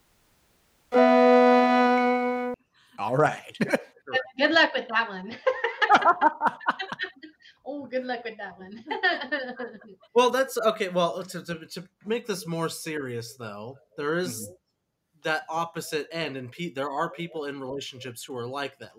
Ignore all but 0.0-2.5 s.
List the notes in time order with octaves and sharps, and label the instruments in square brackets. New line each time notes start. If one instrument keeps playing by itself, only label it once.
[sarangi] B3 [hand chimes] B4 E5
[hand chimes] C#7